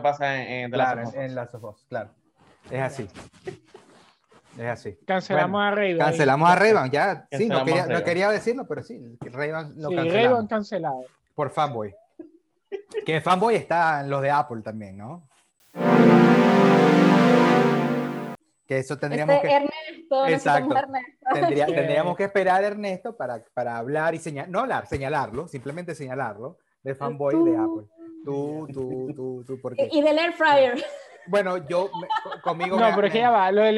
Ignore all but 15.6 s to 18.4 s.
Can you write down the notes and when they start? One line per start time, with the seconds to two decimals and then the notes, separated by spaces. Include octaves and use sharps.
15.73 D3 F3 G3 A#3 B3